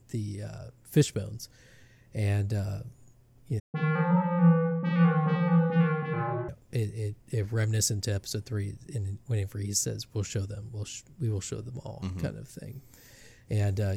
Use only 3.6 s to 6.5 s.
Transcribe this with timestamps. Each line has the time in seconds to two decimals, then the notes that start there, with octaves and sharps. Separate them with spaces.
3.74 D#3
3.95 F3
4.10 F#3
4.17 F3
4.39 E3
4.83 F3
4.96 E3
5.05 D#3
5.26 F3
5.48 E3
5.70 E3
5.80 D#3
6.02 D#3
6.13 A#2
6.27 B2